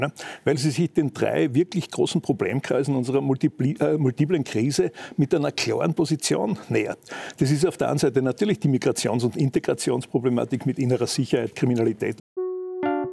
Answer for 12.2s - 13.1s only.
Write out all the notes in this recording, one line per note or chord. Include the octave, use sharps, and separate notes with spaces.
F#4
D4 F5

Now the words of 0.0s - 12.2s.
Ne? Weil sie sich den drei wirklich großen Problemkreisen unserer multipli äh, multiplen Krise mit einer klaren Position nähert. Das ist auf der einen Seite natürlich die Migrations- und Integrationsproblematik mit innerer Sicherheit, Kriminalität